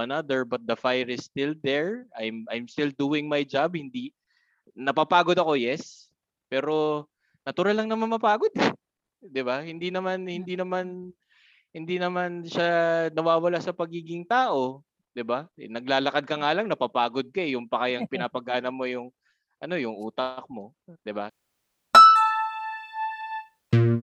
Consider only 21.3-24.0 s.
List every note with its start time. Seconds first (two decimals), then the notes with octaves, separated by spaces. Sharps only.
21.95 E6 F#6
22.15 A5
23.73 A#2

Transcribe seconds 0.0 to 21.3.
another but the fire is still there. I'm I'm still doing my job. Hindi napapagod ako, yes. Pero natural lang naman mapagod. 'Di ba? Hindi naman hindi naman hindi naman siya nawawala sa pagiging tao, 'di ba? Eh, Naglalakad ka nga lang napapagod ka eh. Yung pa kayang pinapagana mo yung ano yung utak mo, 'di ba?